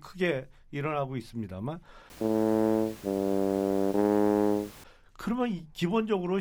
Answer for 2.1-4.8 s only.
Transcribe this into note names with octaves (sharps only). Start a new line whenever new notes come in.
A2
G2
G#2